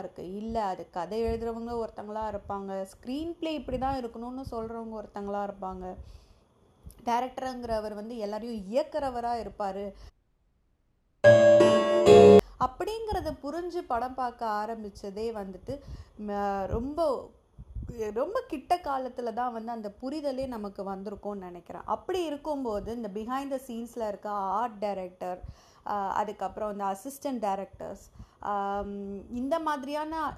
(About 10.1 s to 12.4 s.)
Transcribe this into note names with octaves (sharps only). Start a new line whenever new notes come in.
A2 D5
A3 F4
G2 C#3 G#4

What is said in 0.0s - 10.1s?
இருக்குது இல்லை அது கதை எழுதுகிறவங்க ஒருத்தங்களாக இருப்பாங்க. ஸ்க்ரீன் ப்ளே இப்படி தான் இருக்கணும்னு சொல்கிறவங்க ஒருத்தங்களாக இருப்பாங்க. டேரக்டருங்கிறவர் வந்து எல்லாரையும் இயக்கிறவராக இருப்பார்.